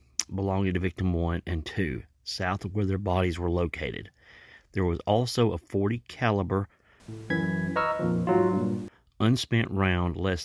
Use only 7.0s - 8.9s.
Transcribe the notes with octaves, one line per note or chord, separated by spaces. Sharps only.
A2
F#2 E3 G#6 B6
B4 D#5 A#5 C#6 E6 F6
F2 A#2 D#3 F3
G#2 F#3 F4
G2 A#2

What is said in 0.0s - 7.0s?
belonging to Victim 1 and 2, south of where their bodies were located. There was also a 40 caliber